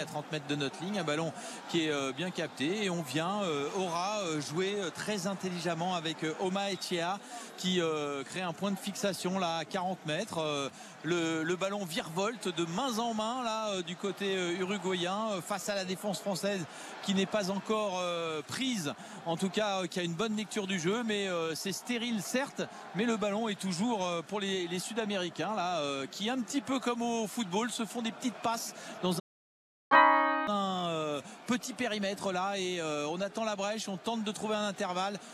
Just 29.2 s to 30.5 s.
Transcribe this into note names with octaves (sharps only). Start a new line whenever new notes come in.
C#4 D#4 D#5 B5